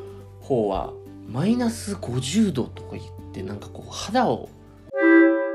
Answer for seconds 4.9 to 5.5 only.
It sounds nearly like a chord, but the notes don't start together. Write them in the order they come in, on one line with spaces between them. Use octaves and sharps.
C#5 G4 E4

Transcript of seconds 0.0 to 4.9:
方は マイナス50度とか言って、なんかこう肌を、